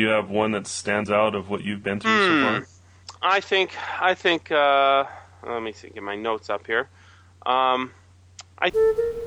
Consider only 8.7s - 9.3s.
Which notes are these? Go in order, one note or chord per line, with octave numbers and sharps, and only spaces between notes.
A4
A#4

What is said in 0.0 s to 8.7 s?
you have one that stands out of what you've been through mm. so far? I think I think uh, let me see, get my notes up here. Um, I